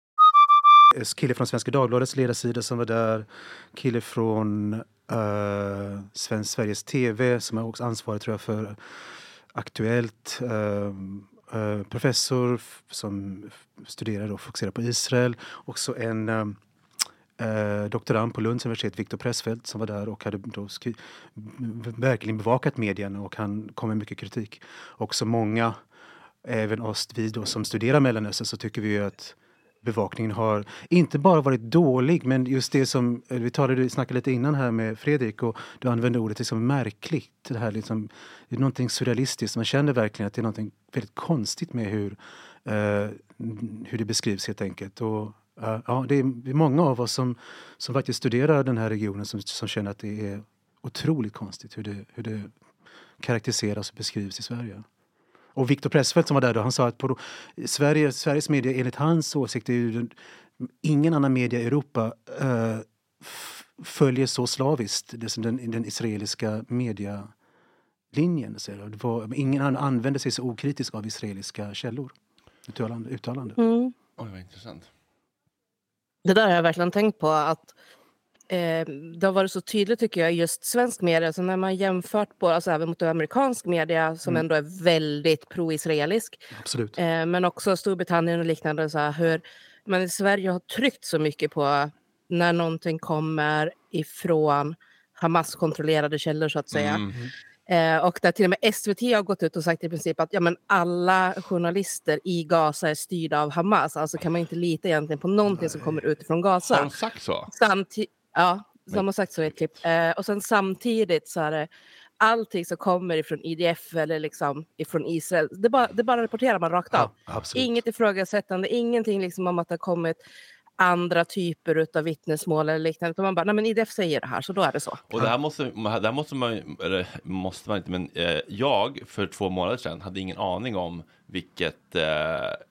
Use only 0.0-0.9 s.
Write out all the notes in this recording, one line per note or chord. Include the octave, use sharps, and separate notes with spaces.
D#6
D6
D6
D6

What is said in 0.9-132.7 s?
kille från Svenska Dagbladets ledarsida som var där. Kille från uh, Svensk Sveriges TV som är också ansvarig tror jag för Aktuellt. Ehm, eh, professor som studerar och fokuserar på Israel. Också en ehm, eh, doktorand på Lunds universitet, Viktor Pressfeldt, som var där och hade då skri- verkligen bevakat medierna och han kom med mycket kritik. Också många, även oss vi då som studerar Mellanöstern, så tycker vi ju att bevakningen har inte bara varit dålig men just det som eh, vi talade, snackade lite innan här med Fredrik och du använde ordet liksom märkligt. Det här liksom, det är någonting surrealistiskt. Man känner verkligen att det är någonting väldigt konstigt med hur, eh, hur det beskrivs helt enkelt. Och, eh, ja, det, är, det är många av oss som, som faktiskt studerar den här regionen som, som känner att det är otroligt konstigt hur det, hur det karaktäriseras och beskrivs i Sverige. Och Viktor Pressfeldt som var där då, han sa att på Sverige, Sveriges media enligt hans åsikt är ju den, ingen annan media i Europa f- följer så slaviskt det som den, den israeliska medialinjen. Så det var, ingen annan använde sig så okritiskt av israeliska källor. Uttalande. uttalande. Mm. Oj, vad intressant. Det där har jag verkligen tänkt på att eh, det har varit så tydligt tycker jag just svensk media, så när man jämfört på, alltså även mot amerikansk media som Mm. ändå är väldigt pro-israelisk, Absolut. eh, men också Storbritannien och liknande, så här, hur man i Sverige har tryckt så mycket på när någonting kommer ifrån Hamas-kontrollerade källor så att säga. Mm. Eh, och där till och med SVT har gått ut och sagt i princip att ja, men alla journalister i Gaza är styrda av Hamas. Alltså kan man inte lita egentligen på någonting som kommer utifrån Har Gaza. de sagt så? Samti- ja, som har sagt så i ett klipp. Eh, och sen samtidigt så är det allting som kommer ifrån IDF eller liksom ifrån Israel. Det bara, det bara rapporterar man rakt av. Ja. Inget ifrågasättande, ingenting liksom om att det har kommit andra typer av vittnesmål eller liknande. Utan man bara, nej men IDF säger det här så då är det så. Och det här måste, det här måste man, eller måste man inte, men eh, jag för två månader sedan hade ingen aning om vilket eh,